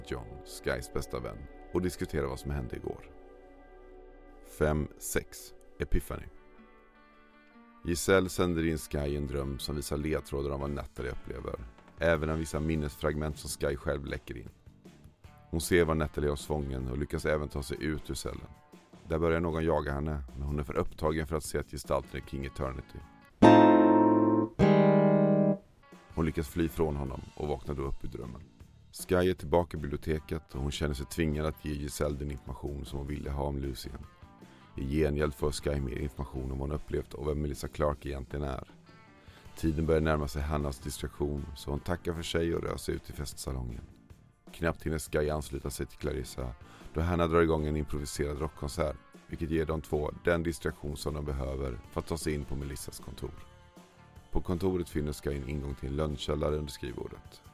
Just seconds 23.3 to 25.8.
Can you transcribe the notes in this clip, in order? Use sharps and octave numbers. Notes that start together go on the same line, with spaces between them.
A2 C4 D#4 F4 A5 A#5
D#3 G3 G#3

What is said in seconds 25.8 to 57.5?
Hon lyckas fly från honom och vaknar då upp ur drömmen. Sky är tillbaka i biblioteket och hon känner sig tvingad att ge Giselle den information som hon ville ha om Lucien. I gengäld får Sky mer information om vad hon upplevt och vem Melissa Clark egentligen är. Tiden börjar närma sig Hannas distraktion så hon tackar för sig och rör sig ut i festsalongen. Knappt hinner Sky ansluta sig till Clarissa då Hanna drar igång en improviserad rockkonsert vilket ger de två den distraktion som de behöver för att ta sig in på Melissas kontor. På kontoret finner Sky en ingång till en lönnkällare under skrivbordet.